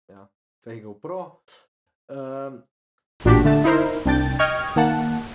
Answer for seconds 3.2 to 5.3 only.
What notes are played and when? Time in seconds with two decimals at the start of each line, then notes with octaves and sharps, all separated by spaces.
3.25 A1 A#2 D4 F#4 G4 B6
3.44 D3 A3 A5
3.64 D#4 E4 A#4 C5
4.06 C2 D4 G5 A6
4.39 D#5 G5 C#6 F6 G#6
4.76 D#3 A#3 F#5 A5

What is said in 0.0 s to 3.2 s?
ja, fej ga v pro. Uh,